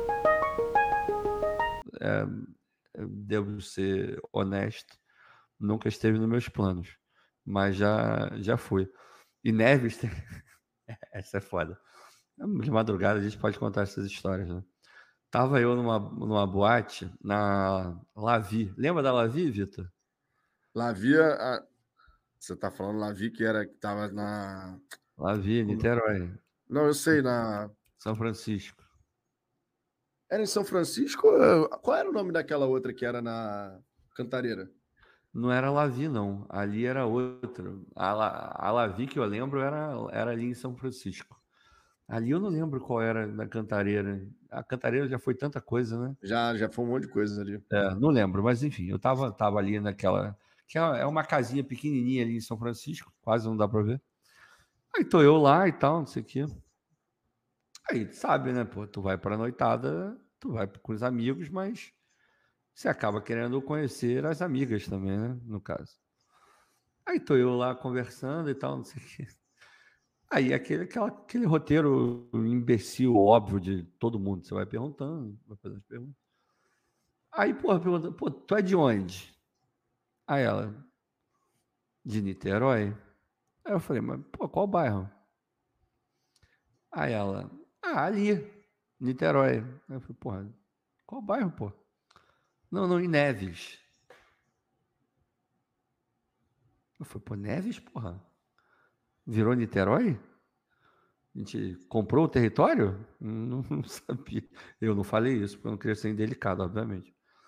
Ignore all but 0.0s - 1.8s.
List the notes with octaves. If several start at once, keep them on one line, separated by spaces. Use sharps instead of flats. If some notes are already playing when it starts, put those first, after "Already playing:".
Already playing: A#4
G#5
D#5
C#6
A#4
G#5
G#5
G#4
G#4
D#5
A#5